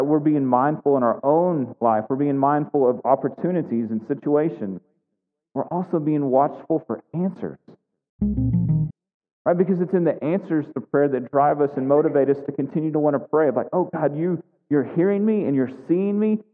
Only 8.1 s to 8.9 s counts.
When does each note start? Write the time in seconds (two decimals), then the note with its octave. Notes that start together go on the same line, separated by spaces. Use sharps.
8.21 C2 G#3
8.37 A#2 C4
8.52 A#2 F3
8.69 D#3